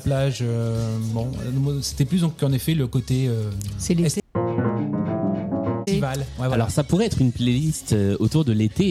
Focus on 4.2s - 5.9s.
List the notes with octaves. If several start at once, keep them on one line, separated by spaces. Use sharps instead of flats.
A#2 F3
F3
B2
A#2 G#3
D3
F1 G#2
F1 A2
G2
G2
A2 C#4
A#2 C#4